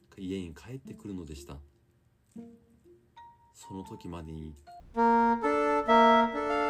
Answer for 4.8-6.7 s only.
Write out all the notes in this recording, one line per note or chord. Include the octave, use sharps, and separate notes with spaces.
A#3
D4 A4
A#3 E5
D4 A4
F5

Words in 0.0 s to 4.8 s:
家に帰ってくるのでした。その時までに